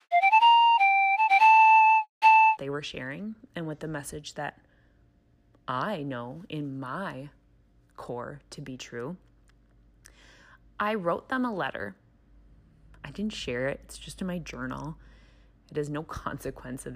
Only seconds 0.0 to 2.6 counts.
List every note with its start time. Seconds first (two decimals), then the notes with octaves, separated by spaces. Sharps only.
0.12 F5
0.21 G5
0.31 A5
0.41 A#5
0.79 G5
1.18 A5
1.29 G5
1.40 A5
2.22 A5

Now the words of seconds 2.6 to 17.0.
they were sharing and with the message that I know in my core to be true. I wrote them a letter. I didn't share it, it's just in my journal. It has no consequence of